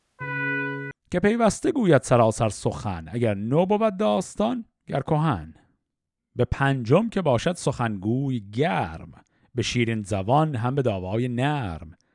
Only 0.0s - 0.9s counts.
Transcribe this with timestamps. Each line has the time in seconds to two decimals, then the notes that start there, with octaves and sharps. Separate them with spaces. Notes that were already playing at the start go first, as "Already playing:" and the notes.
0.21 C#3 B4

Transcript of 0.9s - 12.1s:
که پیوسته گوید سراسر سخن اگر نو بود داستان گر کهن. به پنجم که باشد سخنگوی گرم به شیرین زبان هم به داوای نرم.